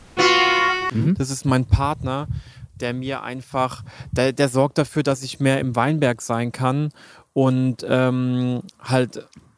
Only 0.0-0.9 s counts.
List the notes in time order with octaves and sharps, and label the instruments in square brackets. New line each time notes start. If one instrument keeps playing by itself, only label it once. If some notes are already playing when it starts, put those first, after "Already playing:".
[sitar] B3 F4 [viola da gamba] F#4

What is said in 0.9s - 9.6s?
Das ist mein Partner, der mir einfach, der, der sorgt dafür, dass ich mehr im Weinberg sein kann und ähm, halt